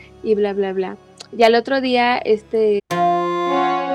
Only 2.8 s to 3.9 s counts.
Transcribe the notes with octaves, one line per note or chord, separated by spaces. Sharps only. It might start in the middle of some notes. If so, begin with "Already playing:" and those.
F3 F4
C#4 C#5 F#5